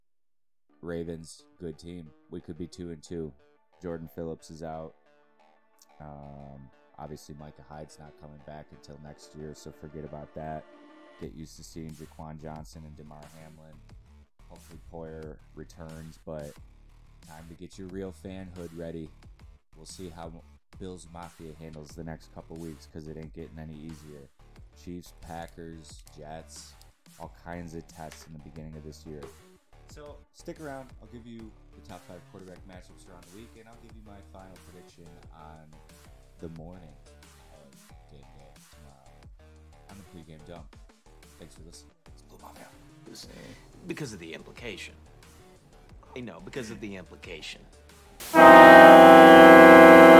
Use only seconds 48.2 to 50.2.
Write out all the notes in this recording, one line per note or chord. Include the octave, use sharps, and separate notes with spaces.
F#2 E3 C4 D#4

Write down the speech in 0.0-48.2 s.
Ravens, good team. We could be two and two. Jordan Phillips is out. Um, Obviously, Micah Hyde's not coming back until next year, so forget about that. Get used to seeing Jaquan Johnson and Damar Hamlin. Hopefully, Poyer returns, but time to get your real fanhood ready. We'll see how Bills Mafia handles the next couple weeks because it ain't getting any easier. Chiefs, Packers, Jets, all kinds of tests in the beginning of this year. So stick around. I'll give you the top five quarterback matchups around the week, and I'll give you my final prediction on the morning of game day tomorrow on the pregame dump. Thanks for listening. It's Bleumafia. Because of the implication. I know, because of the implication.